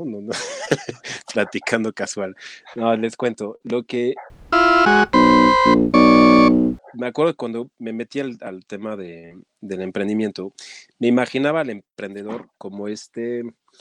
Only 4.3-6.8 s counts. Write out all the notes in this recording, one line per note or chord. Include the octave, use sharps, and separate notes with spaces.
E4 F4
G#3 F#4
B1 C5 B5
A#1
B1 D5 C#6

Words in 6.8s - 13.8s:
me acuerdo cuando me metí al, tema de, del emprendimiento, me imaginaba al emprendedor como este